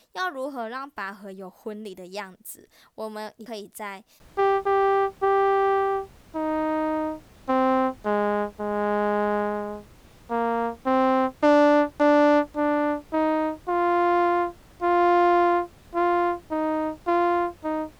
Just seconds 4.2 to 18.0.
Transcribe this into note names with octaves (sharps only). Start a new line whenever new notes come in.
G4
G4
G4
D#4
C4
G#3
G#3
A#3
C4
D4
D4
D4
D#4
F4
F4
F4
D#4
F4
D#4